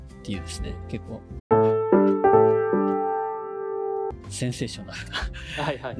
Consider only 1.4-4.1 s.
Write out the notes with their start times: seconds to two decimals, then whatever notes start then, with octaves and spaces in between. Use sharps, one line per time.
1.51 A2 A4
1.92 G3 D4
2.24 G4
2.33 A2 A4
2.73 G3 D4